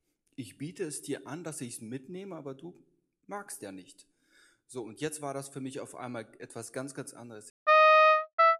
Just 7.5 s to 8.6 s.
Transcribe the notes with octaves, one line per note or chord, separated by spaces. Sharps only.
D#5
E5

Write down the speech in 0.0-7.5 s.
Ich biete es dir an, dass ich es mitnehme, aber du magst ja nicht. So, und jetzt war das für mich auf einmal etwas ganz, ganz anderes.